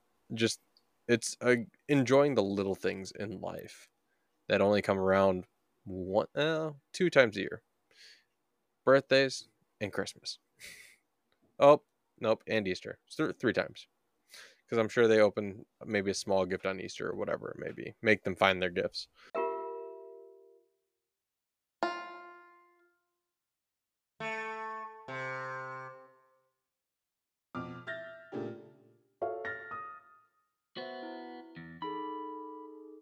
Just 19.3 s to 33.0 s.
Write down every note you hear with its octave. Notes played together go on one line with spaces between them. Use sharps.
F4 G4 A#4 E5
F4
A3
C3
F2 B2 D6 F6
E5 F6 G6 A6 A#6
A#2 C#3 A3 D4 G4
F#4 A4 C#5 F5
F6 A6 A#6
D#6
B3 F#4 C5 E5
E4
E2
D#4 G#4 A4 B5